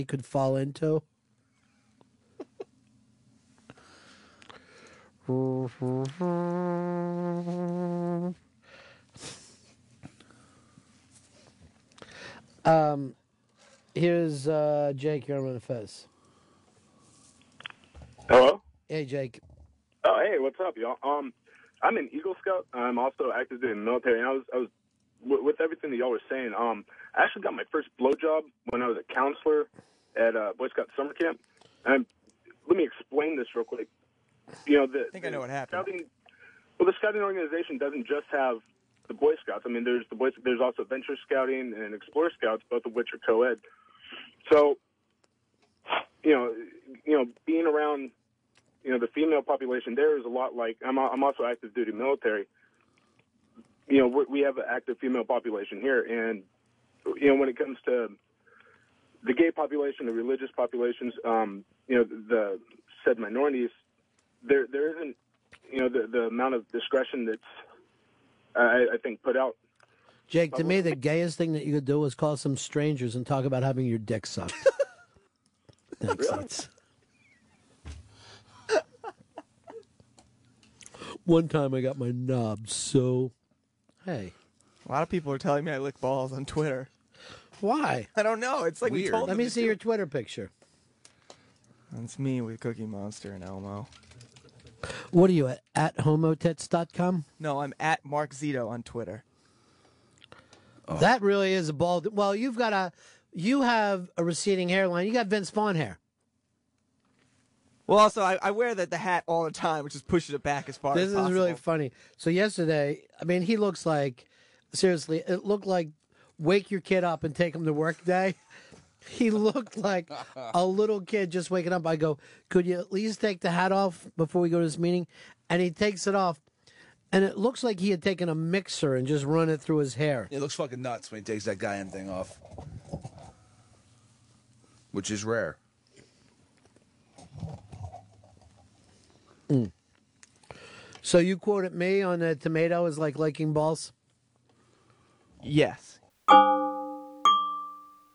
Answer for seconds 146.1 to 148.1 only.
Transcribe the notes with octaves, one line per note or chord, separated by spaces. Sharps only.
D4 C5 G#5 D6 D#6
D6